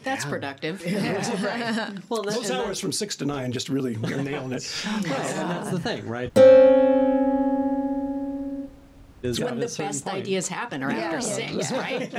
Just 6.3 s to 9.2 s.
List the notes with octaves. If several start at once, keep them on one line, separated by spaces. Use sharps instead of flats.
C4 C#4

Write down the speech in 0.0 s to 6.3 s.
That's productive. Well, that, Those and hours from six to nine just really you're nailing it. that's, and that's the thing, right?